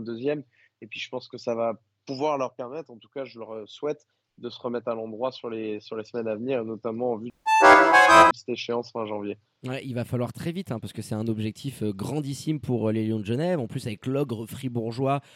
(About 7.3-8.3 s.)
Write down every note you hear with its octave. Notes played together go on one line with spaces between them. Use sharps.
A5
D#4 E4 G4 B4 C#5 F5
E3
C5 C#5 F#5 G#5
F2 E4 C5 G5 D#6 G6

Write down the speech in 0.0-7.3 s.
deuxième. Et puis, je pense que ça va pouvoir leur permettre, en tout cas, je leur souhaite, de se remettre à l'endroit sur les, sur les semaines à venir, notamment en vue